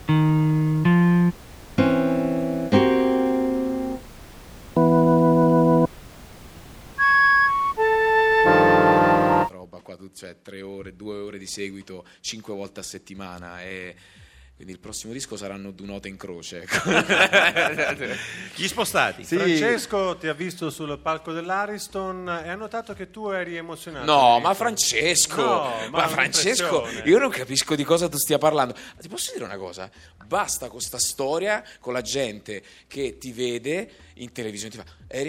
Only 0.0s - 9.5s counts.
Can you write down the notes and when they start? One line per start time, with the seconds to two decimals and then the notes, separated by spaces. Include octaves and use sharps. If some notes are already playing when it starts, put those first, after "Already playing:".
0.09 D#3
0.85 F3
1.78 E3 C4 C#4
2.72 A#3 C4 F#4 G4
4.76 E3 B3
6.99 C#6 G#6
7.77 A4 A5
8.45 G2 D#3 F3
9.28 A#5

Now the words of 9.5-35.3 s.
roba qua, cioè tre ore, due ore di seguito, cinque volte a settimana. E, quindi il prossimo disco saranno due note in croce. ecco. Gli spostati. Sì. Francesco ti ha visto sul palco dell'Ariston e ha notato che tu eri emozionato. No, ma Francesco, No, ma, ma Francesco, io non capisco di cosa tu stia parlando. Ti posso dire una cosa? Basta con sta storia, con la gente che ti vede in televisione, ti fa, eri